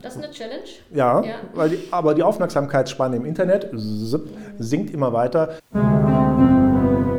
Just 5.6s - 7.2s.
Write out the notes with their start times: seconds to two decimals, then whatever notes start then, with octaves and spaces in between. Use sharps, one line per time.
5.75 D2 C3 G#3
6.06 C4
6.38 G1 F2 C3 C4
6.70 B3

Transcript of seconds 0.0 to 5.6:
Das ist eine Challenge? Ja, ja. Weil die, aber die Aufmerksamkeitsspanne im Internet sinkt immer weiter.